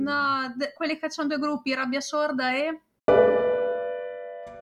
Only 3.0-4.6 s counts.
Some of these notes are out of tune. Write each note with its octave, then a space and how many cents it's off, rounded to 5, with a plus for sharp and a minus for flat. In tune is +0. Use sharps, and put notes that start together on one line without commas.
B4 +0 D5 +0 F5 -45